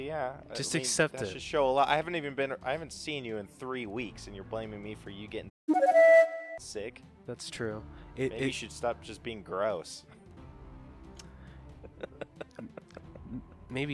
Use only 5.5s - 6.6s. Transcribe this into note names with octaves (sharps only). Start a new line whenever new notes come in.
D#4
F#5
C#5
F#5
E5